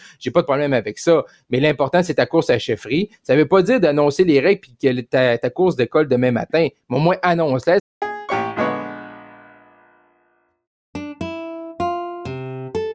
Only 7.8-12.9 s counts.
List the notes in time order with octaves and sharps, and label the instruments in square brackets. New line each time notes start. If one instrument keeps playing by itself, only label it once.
[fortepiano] G#4
A1 G4 C#5 C#6
A#1 D3 G#3 B3 C#5
[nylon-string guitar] D4
E4
F4
C3
A4